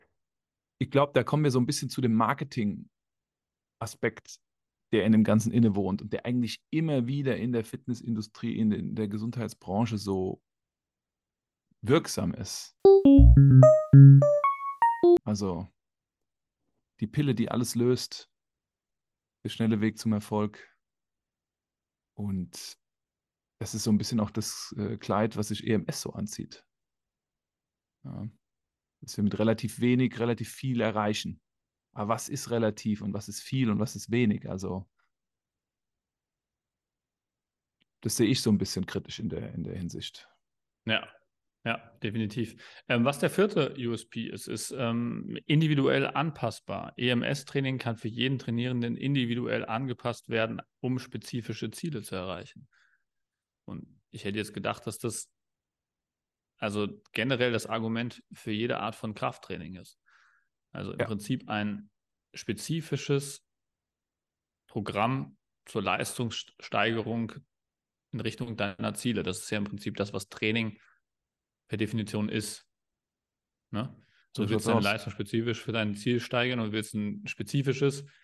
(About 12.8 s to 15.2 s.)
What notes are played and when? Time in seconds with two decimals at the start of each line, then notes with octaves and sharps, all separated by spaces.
12.85 G4
13.05 C#4
13.18 A#1
13.37 C#3
13.51 C3
13.63 D#5
13.93 C#3
14.22 D5
14.44 C#6
14.82 A#5
15.03 F4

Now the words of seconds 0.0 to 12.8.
ich glaube, da kommen wir so ein bisschen zu dem Marketing-Aspekt, der in dem Ganzen innewohnt und der eigentlich immer wieder in der Fitnessindustrie, in, in der Gesundheitsbranche so wirksam ist.